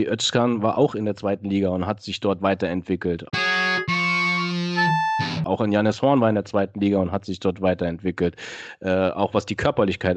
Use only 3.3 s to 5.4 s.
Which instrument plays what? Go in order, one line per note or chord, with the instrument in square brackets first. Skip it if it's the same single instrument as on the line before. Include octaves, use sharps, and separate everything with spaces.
[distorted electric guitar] F#4 C#5 [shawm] G#4
[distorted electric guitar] F3 [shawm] C#6
[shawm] A5
[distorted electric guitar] E2 G2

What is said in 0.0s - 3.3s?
Özkan war auch in der zweiten Liga und hat sich dort weiterentwickelt.